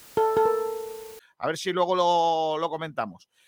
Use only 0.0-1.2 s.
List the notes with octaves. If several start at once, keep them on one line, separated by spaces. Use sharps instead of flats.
A4
A4
A#4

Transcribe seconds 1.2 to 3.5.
A ver si luego lo, lo comentamos.